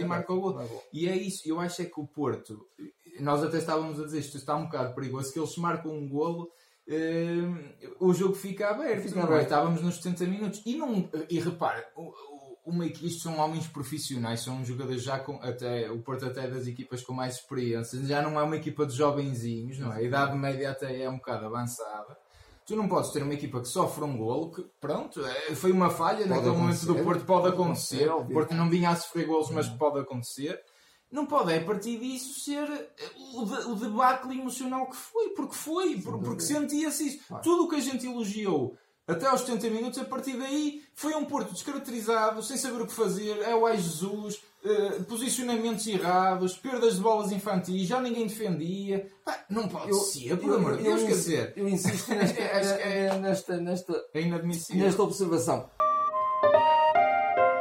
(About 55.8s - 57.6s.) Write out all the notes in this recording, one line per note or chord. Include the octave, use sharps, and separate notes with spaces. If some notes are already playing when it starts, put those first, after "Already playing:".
Already playing: D#5 D6
C6
D5
D#5 A#5
F5 G5
C5 F5